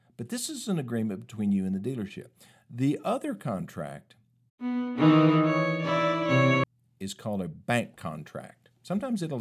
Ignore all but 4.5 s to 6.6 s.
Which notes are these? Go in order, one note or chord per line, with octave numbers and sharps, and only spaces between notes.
B3
D#3 E3 D#4
C#5
E4 D5
C3 C#5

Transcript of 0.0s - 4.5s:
But this is an agreement between you and the dealership. The other contract